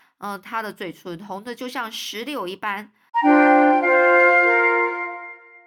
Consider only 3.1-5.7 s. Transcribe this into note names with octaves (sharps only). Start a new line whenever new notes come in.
A#5
D4 F4 C5 G5
F4 C5 F5
F4 A#4